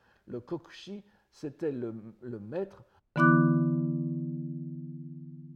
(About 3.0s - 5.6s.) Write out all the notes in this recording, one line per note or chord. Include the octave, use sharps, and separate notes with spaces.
D3 E3 B3 E4 D6 F#6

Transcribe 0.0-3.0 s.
Le kokushi, c'était le, maître,